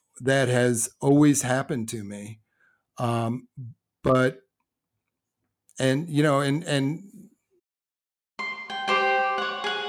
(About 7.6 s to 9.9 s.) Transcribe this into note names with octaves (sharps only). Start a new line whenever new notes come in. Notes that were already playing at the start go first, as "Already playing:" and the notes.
C6
G5
G4 C5 G5
C#5 F#5
G#4 F#5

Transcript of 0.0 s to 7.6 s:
that has always happened to me, um, but and you know and and